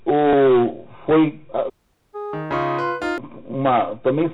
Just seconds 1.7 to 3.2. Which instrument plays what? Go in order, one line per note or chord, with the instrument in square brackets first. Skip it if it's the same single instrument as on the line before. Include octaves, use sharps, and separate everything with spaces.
[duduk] G#4
[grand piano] D#3
[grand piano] C#3 D#4 C#6 [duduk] F4
[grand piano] B4 C6
[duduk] D#4 [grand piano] F4